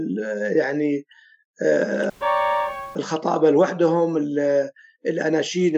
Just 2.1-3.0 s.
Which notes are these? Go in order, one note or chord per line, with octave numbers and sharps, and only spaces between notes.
C#5 D5 G5 A#5 C#6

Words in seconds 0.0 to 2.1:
يعني آه،